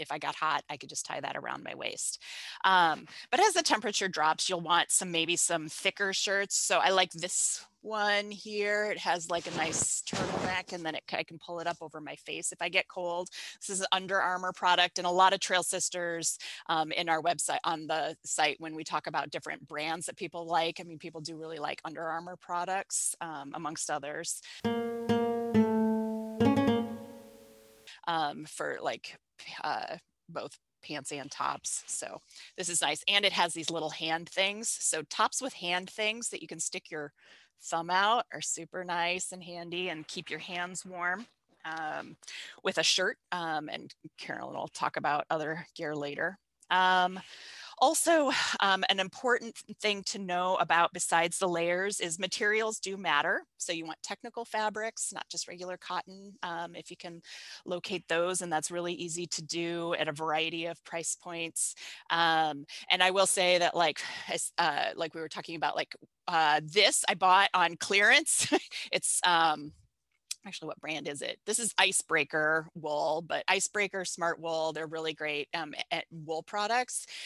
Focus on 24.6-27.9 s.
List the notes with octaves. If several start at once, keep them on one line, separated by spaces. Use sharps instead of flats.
A#3
A#3
A3
A#3
C#4
C#4
A#3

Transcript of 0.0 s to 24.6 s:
if I got hot I could just tie that around my waist. Um, but as the temperature drops you'll want some maybe some thicker shirts so I like this one here. It has like a nice turtleneck and then it, I can pull it up over my face if I get cold. This is an Under Armour product and a lot of Trail Sisters um, in our website on the site when we talk about different brands that people like. I mean, people do really like Under Armour products um, amongst others